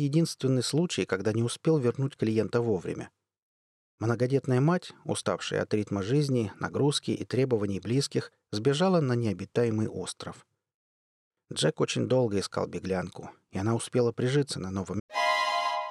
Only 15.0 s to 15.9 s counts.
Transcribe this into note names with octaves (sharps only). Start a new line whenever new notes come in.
D#5 F5 G#5 B5 C6